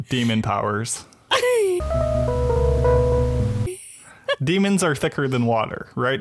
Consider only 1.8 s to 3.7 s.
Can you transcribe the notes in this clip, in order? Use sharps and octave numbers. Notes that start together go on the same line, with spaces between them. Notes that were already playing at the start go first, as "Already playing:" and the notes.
Already playing: C#2 D#5
B2 E5
D#5
B2
B4
C#2
A#4
C#2 B4
B2
B4
B2
B4
B2
G#2